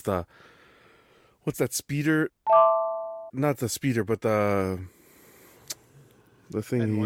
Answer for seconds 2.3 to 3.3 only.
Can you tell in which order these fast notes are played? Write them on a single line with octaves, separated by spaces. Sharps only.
A5 E5 D6 C6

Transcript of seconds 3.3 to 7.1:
Not the speeder, but the the thing he N1?